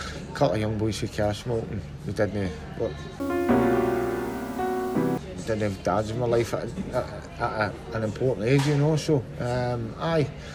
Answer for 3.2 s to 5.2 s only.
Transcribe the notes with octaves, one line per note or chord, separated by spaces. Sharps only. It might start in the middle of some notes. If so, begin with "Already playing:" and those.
Already playing: F1 F3 C#4
F4
C2 B2 G3 A#3 C#4 F#4
F4
G4
F#4
C3 E3 G3 B3